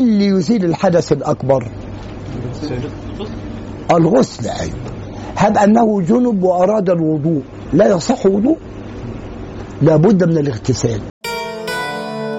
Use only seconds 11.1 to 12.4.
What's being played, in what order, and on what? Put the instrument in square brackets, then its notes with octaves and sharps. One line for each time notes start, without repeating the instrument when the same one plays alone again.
[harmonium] A3 [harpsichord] A#4
[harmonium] F3
[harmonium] D3 [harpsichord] B4
[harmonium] A3
D3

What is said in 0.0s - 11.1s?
اللي يزيل الحدث الأكبر؟ الغسل. أيوه هب أنه جنب وأراد الوضوء. لا يصح وضوء؟ لابد من الاغتسال.